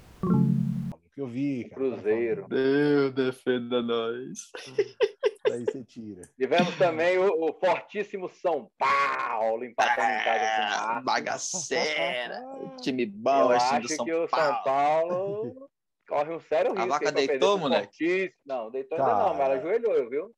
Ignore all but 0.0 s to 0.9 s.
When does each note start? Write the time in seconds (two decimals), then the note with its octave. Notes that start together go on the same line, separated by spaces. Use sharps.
0.23 F#3
0.27 F3
0.30 A3
0.34 C#3